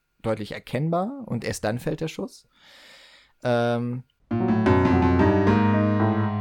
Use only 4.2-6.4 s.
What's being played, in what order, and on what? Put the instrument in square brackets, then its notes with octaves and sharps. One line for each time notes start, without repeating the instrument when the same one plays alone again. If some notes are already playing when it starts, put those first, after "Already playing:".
[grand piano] A#2
[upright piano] F#3
[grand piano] A2
[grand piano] F#2 [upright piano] B2
[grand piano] F2
[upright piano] F#3
[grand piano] F2
[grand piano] G2 [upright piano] D#4
[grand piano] G#2 [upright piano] A#3
[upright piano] D#4
A2